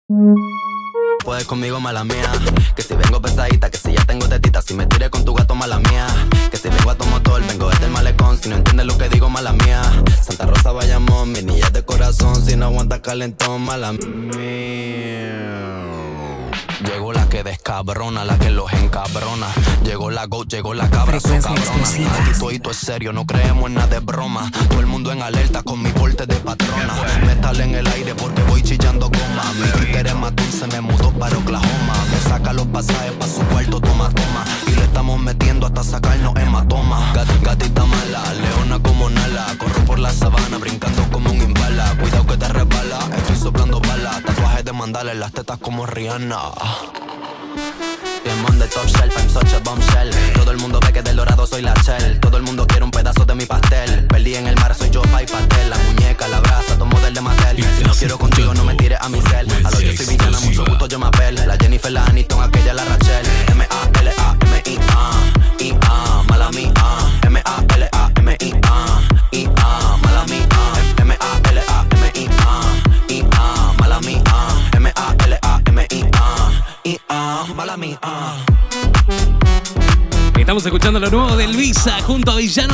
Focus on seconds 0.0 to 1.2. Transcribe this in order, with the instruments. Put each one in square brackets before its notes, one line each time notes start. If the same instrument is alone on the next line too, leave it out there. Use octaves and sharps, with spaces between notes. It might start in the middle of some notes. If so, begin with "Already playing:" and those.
[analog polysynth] G#3
C#6
A#4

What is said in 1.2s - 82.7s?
puedes conmigo, mala mía. Que si vengo pesadita, que si ya tengo tetita, si me tiré con tu gato, mala mía. Que si vengo a tu motor, vengo desde el malecón, si no entiendes lo que digo, mala mía. Santa Rosa Bayamón, mi niña de corazón, si no aguanta calentón, mala mía. Que descabrona, la que los encabrona. Llegó la go, llegó la cabra, so cabrona. Aquí todo es serio, no creemos en nada de broma. Todo el mundo en alerta con mi porte de patrona. Metal en el aire porque voy chillando goma. Mi Twitter es más dulce, me mudó para Oklahoma. Me saca los pasajes pa' su cuarto, toma, toma. Y le estamos metiendo hasta sacarnos hematoma. Gat, gatita mala, leona como Nala. Corro por la sabana, brincando como un imbala. Cuidado que te resbala, estoy soplando balas. Tatuajes de mandala en las tetas como Rihanna. The top shelf, I'm such a bombshell. Todo el mundo ve que del dorado soy la shell. Todo el mundo quiere un pedazo de mi pastel. Perdí en el mar, soy yo, pa' y pastel. La muñeca, la brasa, tomo del de Mattel. Si no quiero contigo, no me tires a mi cel. A lo yo soy villana, mucho gusto, yo me apel. La Jennifer, la Aniston, aquella, la Rachel. M-A-L-A-M-I-A. I-A, mala mía. M-A-L-A-M-I-A. I-A, mala mía. M-A-L-A-M-I-A. I-A, mala mía. M-A-L-A-M-I-A. I-A, mala mía. Estamos escuchando lo nuevo del Visa junto a Villano